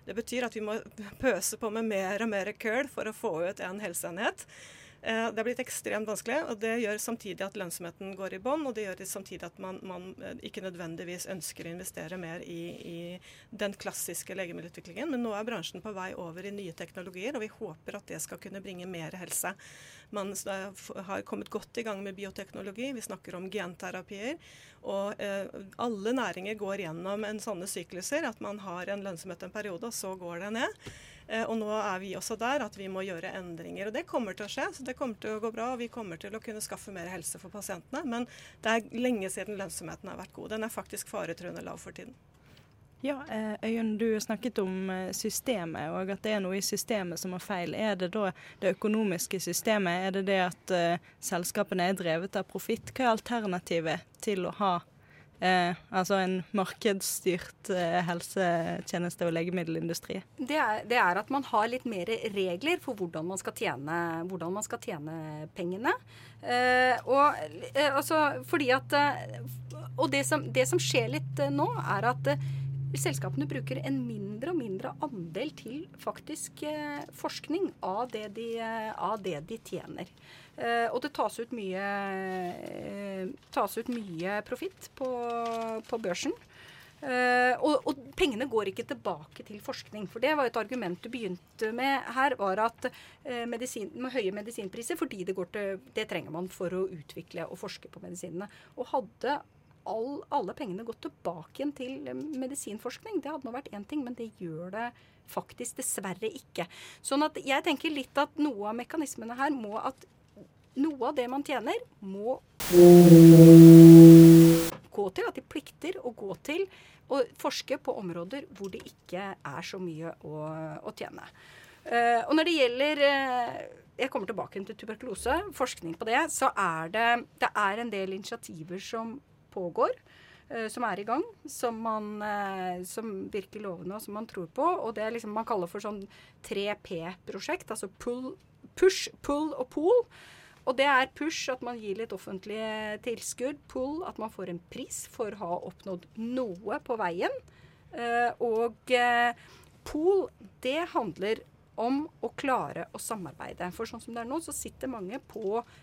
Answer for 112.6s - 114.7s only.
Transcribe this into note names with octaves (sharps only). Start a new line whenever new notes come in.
F3
E3
E3